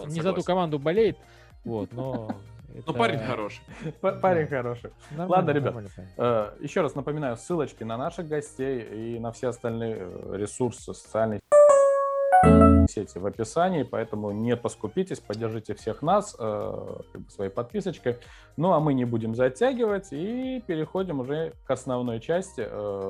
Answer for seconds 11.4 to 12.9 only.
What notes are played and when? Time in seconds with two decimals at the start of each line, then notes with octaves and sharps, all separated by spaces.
11.52 D5
11.69 C#5
12.32 F#5
12.43 E2 B2 A3 C#4 E5
12.61 E5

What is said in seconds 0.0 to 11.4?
Он, он не за ту команду болеет, вот, но... Ну, парень хороший. Парень хороший. Ладно, ребят, э, еще раз напоминаю, ссылочки на наших гостей и на все остальные э, ресурсы, социальные